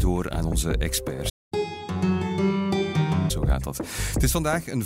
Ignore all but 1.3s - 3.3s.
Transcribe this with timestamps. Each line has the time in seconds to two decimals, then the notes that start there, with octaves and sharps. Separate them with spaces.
1.53 G#4
1.89 F#2
2.02 F#3
2.21 A4
2.38 G3
2.72 G4
2.95 D#3
3.12 F#2